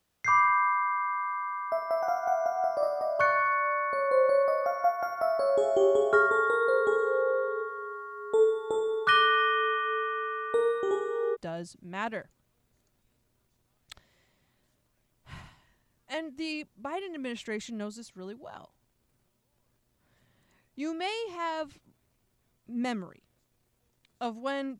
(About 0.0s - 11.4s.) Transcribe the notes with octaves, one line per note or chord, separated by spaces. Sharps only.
B5 D6 G6 C7
E5
E5
F#5
F5
F#5
F5
E5
D5
D#5
D#5
D5 C#6 F#6 A6 C#7
C#5
C5
C#5
D#5
F5
F5
F5
E5
C#5
G#4
G4
G#4
G#4 C#6 F6 A#6
A4
A#4
C5
G#4
A4
A4
D6 F#6 A#6 D#7 G7
A#4
G4
G#4